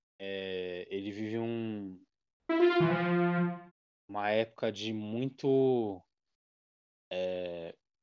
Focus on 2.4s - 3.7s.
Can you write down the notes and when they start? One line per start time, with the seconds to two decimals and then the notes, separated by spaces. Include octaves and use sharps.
2.49 E4
2.60 F4
2.70 F4
2.80 E3
2.91 F3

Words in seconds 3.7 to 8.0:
uma época de muito é,